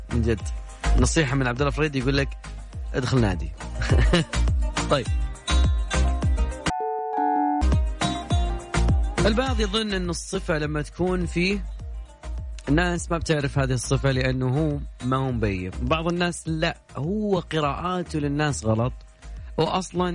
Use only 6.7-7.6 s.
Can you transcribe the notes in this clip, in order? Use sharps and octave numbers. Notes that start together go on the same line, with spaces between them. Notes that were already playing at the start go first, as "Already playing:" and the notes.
Already playing: F#5 A5
A4
A4
G#5
D4 F#5 A5
D4